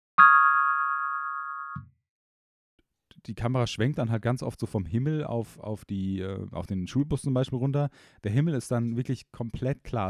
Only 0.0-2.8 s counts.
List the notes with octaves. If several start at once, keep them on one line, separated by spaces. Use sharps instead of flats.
C#6 D#6 F6 G#6